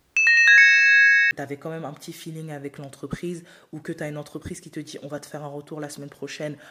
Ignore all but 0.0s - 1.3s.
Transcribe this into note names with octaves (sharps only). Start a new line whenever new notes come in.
E7
A#6
E7
G#6
C#7